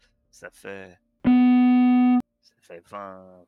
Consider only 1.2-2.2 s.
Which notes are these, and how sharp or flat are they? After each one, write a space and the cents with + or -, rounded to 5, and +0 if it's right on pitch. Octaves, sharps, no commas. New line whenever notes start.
B3 +15